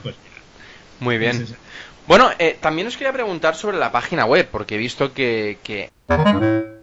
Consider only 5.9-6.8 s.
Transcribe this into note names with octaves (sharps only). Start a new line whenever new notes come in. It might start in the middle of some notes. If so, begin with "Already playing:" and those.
E2
D#3
G#3
G2
A2